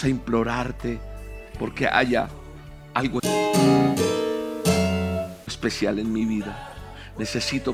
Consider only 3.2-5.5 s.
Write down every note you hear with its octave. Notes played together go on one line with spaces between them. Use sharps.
D#4 G#4 C5
E2 C#3 G3 B3 G#4 D#5
A#3 D#4 A4 B4
F2 F#3 A4 E5 F5